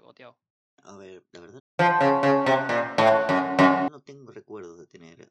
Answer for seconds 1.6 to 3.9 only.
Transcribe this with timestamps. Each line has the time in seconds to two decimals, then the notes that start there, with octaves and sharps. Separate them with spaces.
1.79 F3
2.01 C#3
2.23 C#3
2.46 C3
2.69 A#2
2.98 A2
3.29 F#2
3.59 F#2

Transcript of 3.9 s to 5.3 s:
no tengo recuerdos de tener